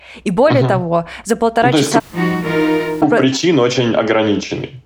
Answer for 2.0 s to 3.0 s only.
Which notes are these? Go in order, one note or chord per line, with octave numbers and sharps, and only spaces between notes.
F3 G3 D#4 F#4
E3 D#4 F4 A#4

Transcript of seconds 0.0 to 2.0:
И более Мгм. того, за полтора Ну, то есть часа...